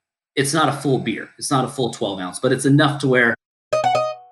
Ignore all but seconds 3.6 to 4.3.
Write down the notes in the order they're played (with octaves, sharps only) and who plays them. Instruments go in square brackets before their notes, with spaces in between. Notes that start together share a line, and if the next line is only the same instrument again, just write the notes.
[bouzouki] D#5
F#5
D#5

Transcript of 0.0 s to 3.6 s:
it's not a full beer it's not a full 12 ounce but it's enough to where